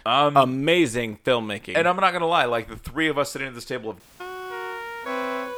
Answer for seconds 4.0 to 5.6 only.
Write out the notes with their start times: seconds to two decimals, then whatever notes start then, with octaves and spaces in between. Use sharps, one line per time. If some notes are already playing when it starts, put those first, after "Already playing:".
4.20 F#4
4.51 A#4
5.06 C4 B4 C#5 E5